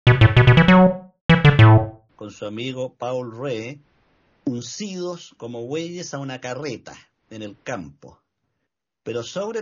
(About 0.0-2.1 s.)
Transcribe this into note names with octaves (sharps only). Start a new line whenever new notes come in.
B2
A2
B2
B2
E3
F#3
E3
D3
A2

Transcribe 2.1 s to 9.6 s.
con su amigo Paul Ree, uncidos como bueyes a una carreta en el campo. Pero sobre